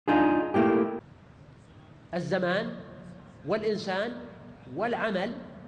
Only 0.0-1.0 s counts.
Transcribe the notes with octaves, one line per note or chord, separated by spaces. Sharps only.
D4 D#4 F4 G#4
A3 A#3 E4 G4